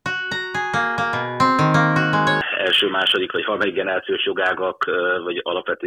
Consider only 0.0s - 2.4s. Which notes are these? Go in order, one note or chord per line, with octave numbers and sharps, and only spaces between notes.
F#4
A#5
G#4
A#3
A#3
B2
C4
D#3
A#3
F#4
G#3
C#5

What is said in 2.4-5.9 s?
első, második vagy harmadik generációs jogágak ö, vagy alapvető